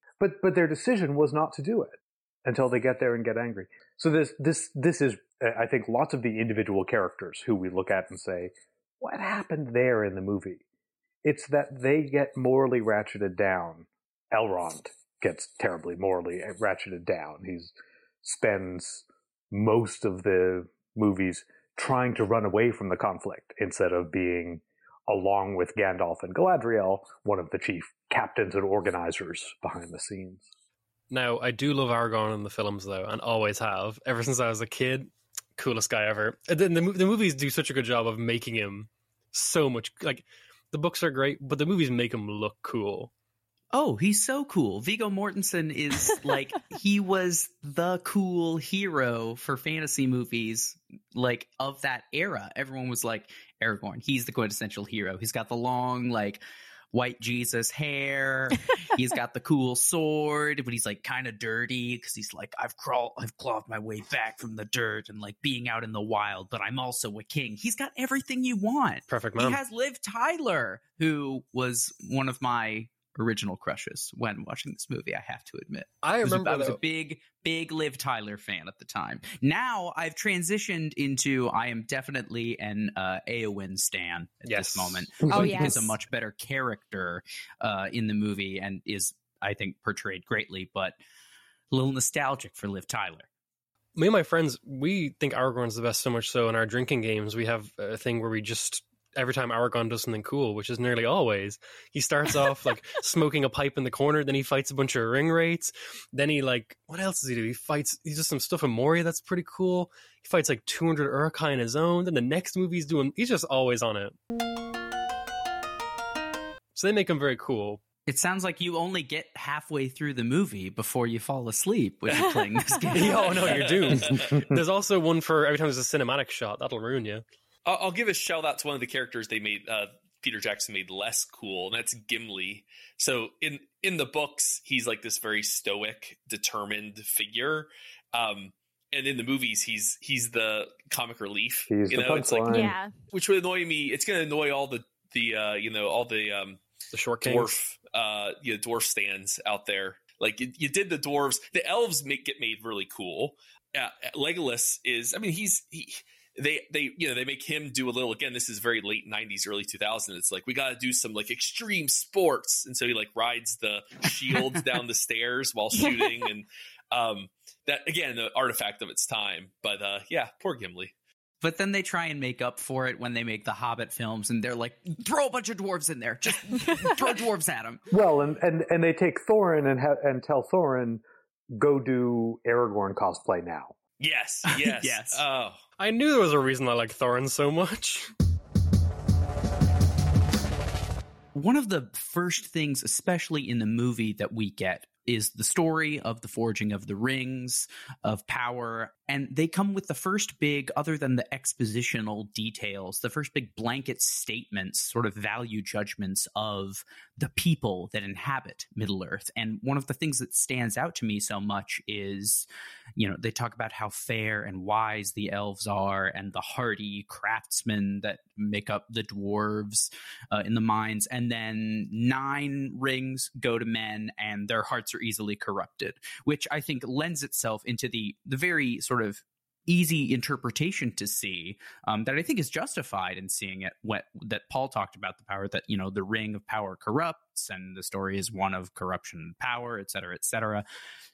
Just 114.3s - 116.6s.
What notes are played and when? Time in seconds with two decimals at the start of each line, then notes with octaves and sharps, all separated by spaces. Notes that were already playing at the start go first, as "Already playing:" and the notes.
Already playing: A#3
114.40 F5
114.56 C#6
114.74 F4
114.92 F#5
115.09 C5
115.27 F#5
115.45 F4
115.63 D#5
115.80 A#4
115.98 F5
116.15 D#4
116.34 C5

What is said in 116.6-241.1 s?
So they make him very cool. It sounds like you only get halfway through the movie before you fall asleep when you're playing this game. oh no, you're doomed. there's also one for every time there's a cinematic shot that'll ruin you. I'll, I'll give a shout out to one of the characters they made. Uh, Peter Jackson made less cool, and that's Gimli. So in in the books, he's like this very stoic, determined figure. Um, and in the movies, he's he's the comic relief. He's you the know, it's like. Yeah. which would annoy me. It's going to annoy all the the uh, you know all the um, The short kings. dwarf uh, you know, dwarf stands out there. Like you, you did the dwarves, the elves make get made really cool. Uh, Legolas is, I mean, he's he. They they you know they make him do a little again. This is very late '90s, early 2000s. It's like we got to do some like extreme sports, and so he like rides the shield down the stairs while shooting, and um, that again, the artifact of its time. But uh, yeah, poor Gimli. But then they try and make up for it when they make the Hobbit films, and they're like, throw a bunch of dwarves in there, just throw dwarves at them. Well, and, and, and they take Thorin and ha- and tell Thorin, go do Aragorn cosplay now. Yes, yes, Yes. Oh, I knew there was a reason I like Thorin so much. One of the first things, especially in the movie, that we get is the story of the forging of the rings of power. And they come with the first big, other than the expositional details, the first big blanket statements, sort of value judgments of the people that inhabit Middle Earth. And one of the things that stands out to me so much is, you know, they talk about how fair and wise the elves are and the hardy craftsmen that make up the dwarves uh, in the mines. And then nine rings go to men and their hearts easily corrupted, which I think lends itself into the, the very sort of easy interpretation to see um, that I think is justified in seeing it. What that Paul talked about the power that you know the ring of power corrupts, and the story is one of corruption and power, et cetera, et cetera.